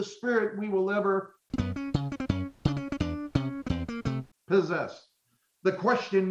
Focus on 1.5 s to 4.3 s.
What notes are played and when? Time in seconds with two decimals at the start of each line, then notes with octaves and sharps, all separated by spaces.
1.54 C4
1.58 F#2 B3
1.76 C#4
1.94 C#3
2.12 C#4
2.20 C4
2.29 F#2 C#4
2.65 C#3 D4
2.77 C#4
2.92 C#4
3.00 E2 D4
3.35 C3 C#4
3.66 B3
3.70 E2 C4
3.88 A#3
4.05 C3 A3